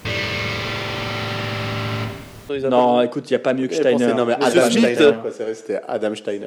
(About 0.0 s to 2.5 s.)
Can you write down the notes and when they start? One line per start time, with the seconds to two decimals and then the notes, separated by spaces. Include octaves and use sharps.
0.05 A2 G3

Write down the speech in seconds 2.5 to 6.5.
ils appellent- Non, écoute, il n'y a pas mieux que Steiner. Non, mais Monsieur Adam. Steiner, c'est vrai, c'était Adam Steiner.